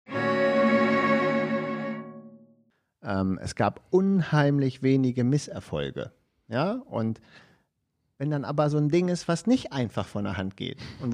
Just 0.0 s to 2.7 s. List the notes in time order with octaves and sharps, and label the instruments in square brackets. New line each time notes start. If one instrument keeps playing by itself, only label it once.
[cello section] A#2 D#3 A3 C#4 F#4 C#5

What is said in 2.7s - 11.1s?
Ähm, es gab unheimlich wenige Misserfolge. Ja, und wenn dann aber so ein Ding ist, was nicht einfach von der Hand geht und